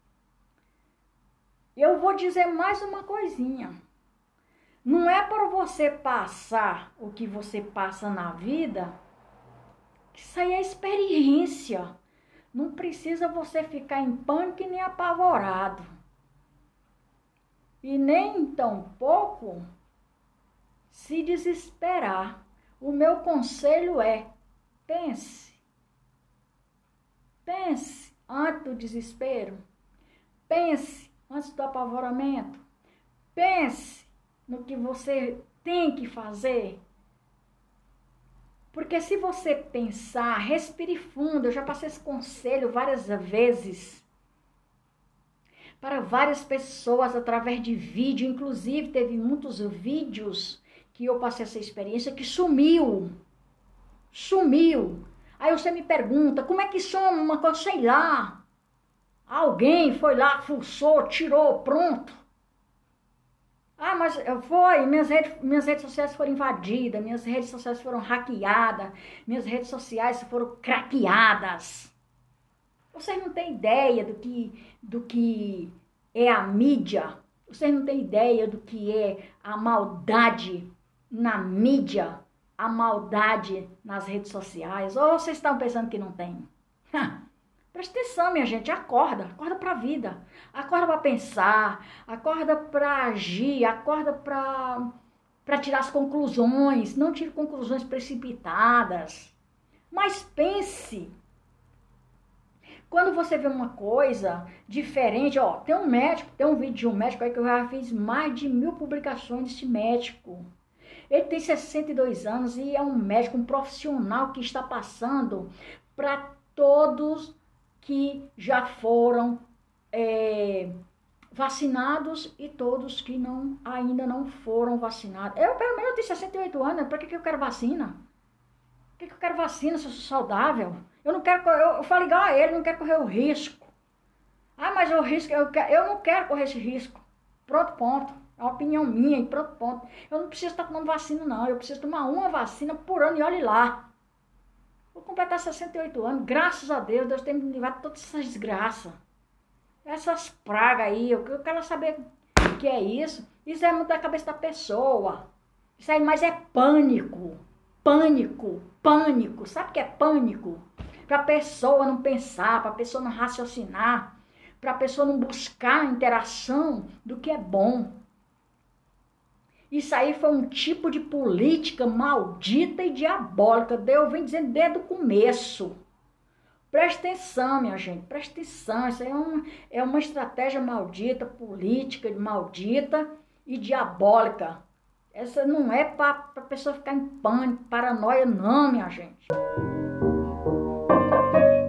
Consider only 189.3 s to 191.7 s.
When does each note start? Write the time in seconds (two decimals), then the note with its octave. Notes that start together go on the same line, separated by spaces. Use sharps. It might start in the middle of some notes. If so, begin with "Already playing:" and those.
Already playing: D#3 B4 C#5
189.57 F1
190.01 D#2
190.46 D#3
190.89 G1 C5 D5
191.12 C5 D5
191.33 G1 C#5 D#5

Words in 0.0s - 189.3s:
Eu vou dizer mais uma coisinha. Não é para você passar o que você passa na vida, que isso aí é experiência. Não precisa você ficar em pânico nem apavorado. E nem tão pouco se desesperar. O meu conselho é: pense. Pense antes do desespero. Pense antes do apavoramento. Pense no que você tem que fazer. Porque se você pensar, respire fundo, eu já passei esse conselho várias vezes para várias pessoas através de vídeo, inclusive teve muitos vídeos que eu passei essa experiência que sumiu. Sumiu. Aí você me pergunta, como é que some uma coisa, sei lá. Alguém foi lá, fuçou, tirou, pronto. Ah, mas foi, minhas redes, minhas redes sociais foram invadidas, minhas redes sociais foram hackeadas, minhas redes sociais foram craqueadas. Vocês não têm ideia do que, do que é a mídia, vocês não têm ideia do que é a maldade na mídia, a maldade nas redes sociais, ou vocês estão pensando que não tem? Presta atenção, minha gente, acorda, acorda para a vida, acorda para pensar, acorda para agir, acorda para tirar as conclusões, não tire conclusões precipitadas, mas pense. Quando você vê uma coisa diferente, ó, tem um médico, tem um vídeo de um médico aí que eu já fiz mais de mil publicações desse médico. Ele tem 62 anos e é um médico, um profissional que está passando para todos que já foram é, vacinados e todos que não, ainda não foram vacinados. Eu, pelo menos, tenho 68 anos, para que, que eu quero vacina? Por que, que eu quero vacina se eu sou saudável? Eu não quero, eu, eu falo igual a ele, não quero correr o risco. Ah, mas o risco, eu, eu não quero correr esse risco. Pronto, ponto. É uma opinião minha e pronto, ponto. Eu não preciso estar tomando vacina, não. Eu preciso tomar uma vacina por ano e olhe lá. Vou completar 68 anos. Graças a Deus, Deus tem me livrado de todas essas desgraças. Essas pragas aí. Eu, eu quero saber o que é isso. Isso é muito da cabeça da pessoa. Isso aí, mas é pânico. Pânico, pânico. Sabe o que é pânico? Para a pessoa não pensar, para a pessoa não raciocinar, para a pessoa não buscar interação do que é bom. Isso aí foi um tipo de política maldita e diabólica. Deus vem dizendo desde o começo. Presta atenção, minha gente, presta atenção. Isso é uma, é uma estratégia maldita, política maldita e diabólica. Essa não é para a pessoa ficar em pânico, paranoia, não, minha gente.